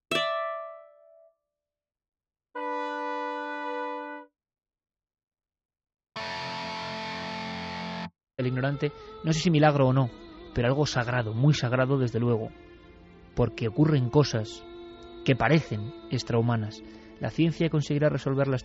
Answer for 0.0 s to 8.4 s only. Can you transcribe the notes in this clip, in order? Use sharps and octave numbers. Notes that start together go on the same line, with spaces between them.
D5 E5
D4 B4
F2 A3